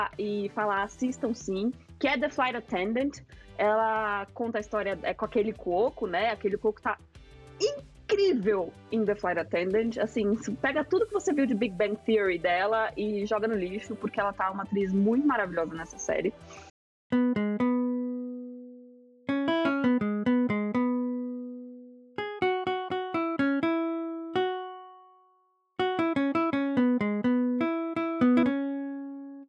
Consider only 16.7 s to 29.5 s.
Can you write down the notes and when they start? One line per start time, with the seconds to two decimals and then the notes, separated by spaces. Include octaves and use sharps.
17.12 B3
17.36 G#3
17.60 B3
19.29 C#4
19.48 E4
19.65 C#4
19.84 B3
20.01 G#3
20.26 B3
20.50 G#3
20.75 B3
22.18 G#4
22.42 F#4
22.67 F#4
22.91 F#4
23.14 E4
23.39 C#4
23.63 E4
24.36 F#4
25.79 F#4
25.99 E4
26.16 C#4
26.35 E4
26.53 C#4
26.77 B3
27.01 G#3
27.24 B3
27.61 E4
27.96 E4
28.21 B3
28.37 E4
28.46 C#4